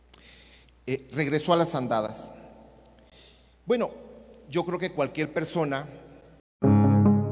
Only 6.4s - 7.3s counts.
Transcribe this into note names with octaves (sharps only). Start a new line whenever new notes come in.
G#2 C#3
C#3
G#3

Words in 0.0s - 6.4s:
Eh, regresó a las andadas. Bueno, yo creo que cualquier persona